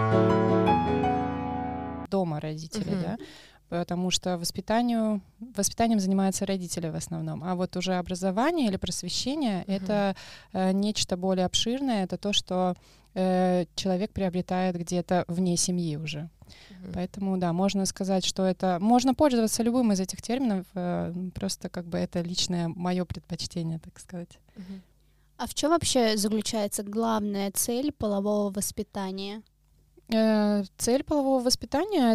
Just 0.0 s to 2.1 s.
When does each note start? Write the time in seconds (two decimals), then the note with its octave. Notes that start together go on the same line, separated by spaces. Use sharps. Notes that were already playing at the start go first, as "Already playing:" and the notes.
Already playing: A2 C#6
0.11 F#3 A3 E4
0.29 A2 B5
0.48 F#3 A3 E4
0.66 E2 G#5
0.85 C#3 G#3 B3
1.03 F#5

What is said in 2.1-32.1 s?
дома родители, uh-huh. да потому что воспитанию, воспитанием занимаются родители в основном. А вот уже образование или просвещение угу. это э, нечто более обширное, это то, что э, человек приобретает где-то вне семьи уже. Угу. Поэтому, да, можно сказать, что это... Можно пользоваться любым из этих терминов, э, просто как бы это личное мое предпочтение, так сказать. Угу. А в чем вообще заключается главная цель полового воспитания? Э, цель полового воспитания—